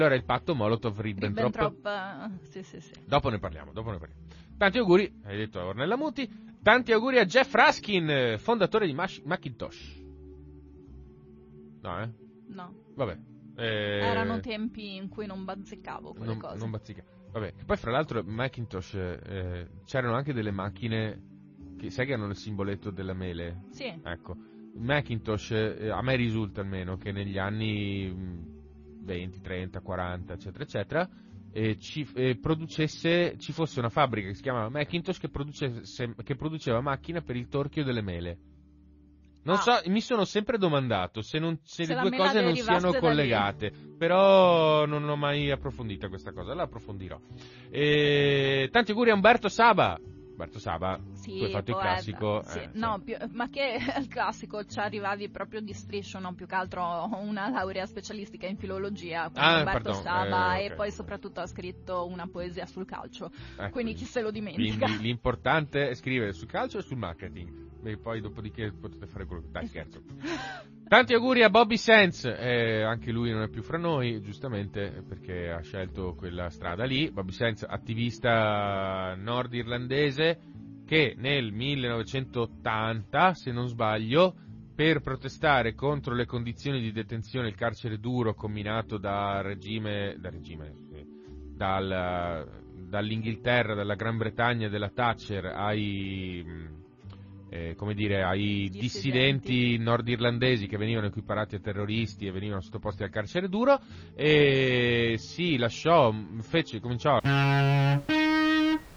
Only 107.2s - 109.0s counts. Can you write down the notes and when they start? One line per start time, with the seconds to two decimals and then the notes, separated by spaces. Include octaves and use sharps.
107.25 C#3
108.09 D#4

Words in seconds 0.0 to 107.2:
era il patto Molotov-Ribbentrop. Ribbentrop, eh. Dopo ne parliamo, dopo ne parliamo. Tanti auguri, hai detto a Ornella Muti. Tanti auguri a Jeff Raskin, fondatore di Macintosh. No, eh? No, Vabbè. Eh, erano tempi in cui non bazzicavo quelle non, cose. non bazzica. Vabbè, che poi fra l'altro Macintosh eh, c'erano anche delle macchine che sai che hanno il simboletto della mele. Sì, Ecco, Macintosh eh, a me risulta almeno che negli anni mh, 20, 30, 40, eccetera, eccetera, eh, ci, eh, producesse, ci fosse una fabbrica che si chiamava Macintosh che, che produceva macchine per il torchio delle mele. Non Ah. so, mi sono sempre domandato se, non- se Se le due cose non siano collegate, però non ho mai approfondita questa cosa, la approfondirò. E, tanti auguri a Umberto Saba, Roberto Saba, Sì, tu hai fatto il poeta, classico. sì. eh, no, più- ma che al classico ci arrivavi proprio di striscio, no? Più che altro una laurea specialistica in filologia Ah, Roberto pardon, Saba eh, e ok. poi soprattutto ha scritto una poesia sul calcio. Ecco. Quindi chi se lo dimentica? Quindi l'importante è scrivere sul calcio e sul marketing. E poi dopodiché potete fare quello che... Dai, scherzo. Tanti auguri a Bobby Sands, eh, anche lui non è più fra noi, giustamente, perché ha scelto quella strada lì. Bobby Sands, attivista nordirlandese, che nel 1980, se non sbaglio, per protestare contro le condizioni di detenzione il carcere duro combinato dal regime, dal regime, sì, dal- dall'Inghilterra, dalla Gran Bretagna, della Thatcher ai, eh, come dire, ai Dissidenti. nordirlandesi che venivano equiparati a terroristi e venivano sottoposti al carcere duro, e si lasciò, fece, cominciò